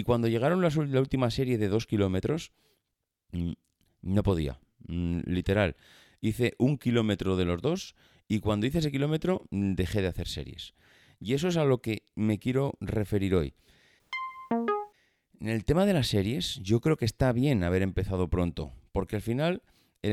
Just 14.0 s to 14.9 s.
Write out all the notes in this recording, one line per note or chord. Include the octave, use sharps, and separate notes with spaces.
C6
A#3
G#4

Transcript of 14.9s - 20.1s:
En el tema de las series, yo creo que está bien haber empezado pronto, porque al final el